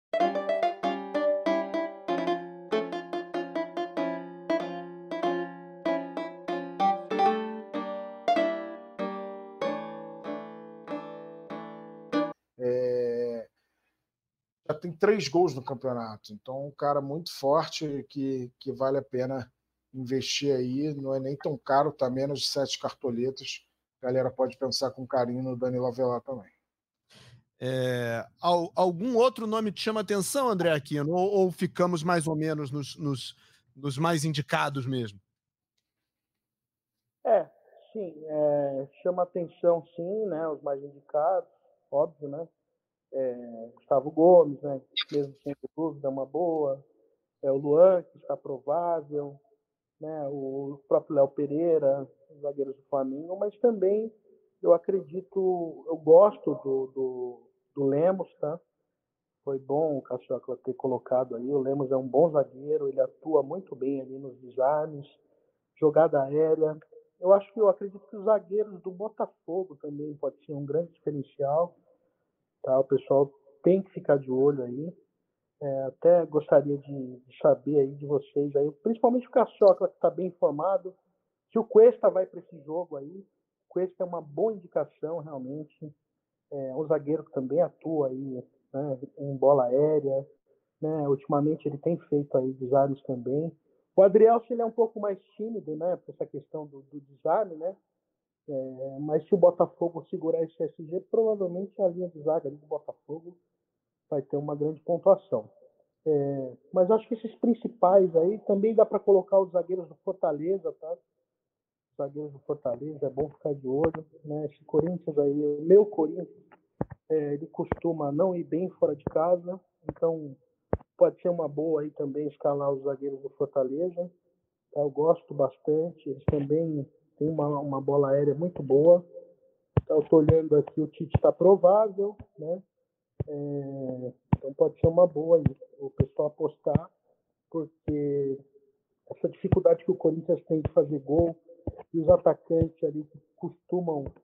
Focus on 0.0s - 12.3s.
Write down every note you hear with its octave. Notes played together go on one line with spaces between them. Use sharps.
E5
G3 C#4 F4 F5
D5
E5
F4 F5
G3 C#4 F4 F5
D4 D5
G3 C#4 E4
E4
F3 C#4 F4
E4
F4
F3 A3 C#4 A4
F4
F4
F3 C#4 F4
E4
F4
F3 C#4 E4
E4
F3 C#4 F4
E4
F3 C#4 F4
F3 C#4 E4
E4
F3 C#4 F4
G3 G4
G3 A#3 D4 A4
G4
A3 A4
G3 A#3 D4
F5
G3 A#3 D4 E4 E5
G3 A#3 D4
E3 A3 D4 C#5
E3 A3 D4
E3 A3 D4
E3 A3 D4
E3 A#3 D4 D5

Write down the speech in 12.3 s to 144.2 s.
É, já tem três gols no campeonato. Então, um cara muito forte que, que vale a pena investir aí. Não é nem tão caro, tá menos de sete cartoletas. A galera pode pensar com carinho no Danilo Avelar também. É, algum outro nome te chama atenção, André Aquino? Ou, ou ficamos mais ou menos nos, nos, nos, mais indicados mesmo? É, sim, é, chama atenção sim, né? Os mais indicados, óbvio, né? É, Gustavo Gomes, né, mesmo sem dúvida, é uma boa, é, o Luan, que está provável, né, o próprio Léo Pereira, os zagueiros do Flamengo, mas também eu acredito, eu gosto do, do, do Lemos, tá? Foi bom o Cachoca ter colocado aí. O Lemos é um bom zagueiro, ele atua muito bem ali nos desarmes, jogada aérea. Eu acho que eu acredito que os zagueiros do Botafogo também pode ser um grande diferencial. Tá? O pessoal tem que ficar de olho aí. É, até gostaria de, de, saber aí de vocês aí, principalmente o Caçocla, que está bem informado, se o Cuesta vai para esse jogo aí. O Cuesta é uma boa indicação, realmente. É, o zagueiro que também atua aí né, em bola aérea. Né, ultimamente ele tem feito aí desarmes também. O Adriel, se ele é um pouco mais tímido, né, por essa questão do, do desarme, né, é, mas se o Botafogo segurar esse SG, provavelmente a linha de zaga do Botafogo vai ter uma grande pontuação. É, mas acho que esses principais aí também dá para colocar os zagueiros do Fortaleza, tá? Os zagueiros do Fortaleza, é bom ficar de olho. Né? Esse Corinthians aí, o meu Corinthians, é, ele costuma não ir bem fora de casa, então pode ser uma boa aí também escalar os zagueiros do Fortaleza. Tá? Eu gosto bastante, eles também tem uma, uma bola aérea muito boa. Então, eu estou olhando aqui, o Tite está provável, né? É, então pode ser uma boa aí, o pessoal apostar, porque essa dificuldade que o Corinthians tem de fazer gol e os atacantes ali que costumam